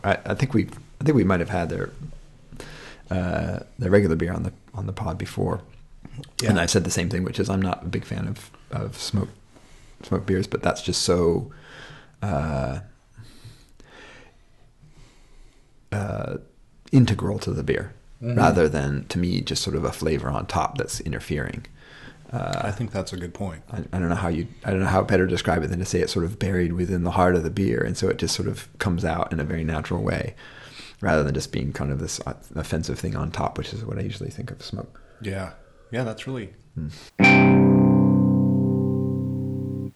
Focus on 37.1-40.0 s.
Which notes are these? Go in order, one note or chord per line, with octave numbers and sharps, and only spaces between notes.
G2 C3 G5